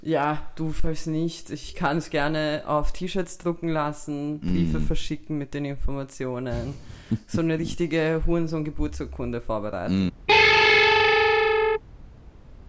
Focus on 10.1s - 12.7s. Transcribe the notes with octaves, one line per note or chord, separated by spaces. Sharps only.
G#4 A4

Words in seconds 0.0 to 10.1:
Ja, du falls nicht. Ich kann es gerne auf T-Shirts drucken lassen, Briefe Mhm. verschicken mit den Informationen. so eine richtige Hurensohn-Geburtsurkunde vorbereiten.